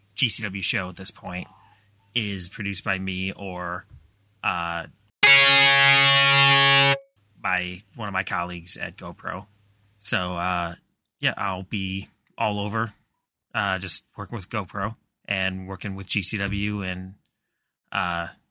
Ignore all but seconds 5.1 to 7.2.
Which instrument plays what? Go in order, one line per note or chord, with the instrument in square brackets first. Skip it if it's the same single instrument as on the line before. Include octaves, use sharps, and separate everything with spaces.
[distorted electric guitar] G#4 C#5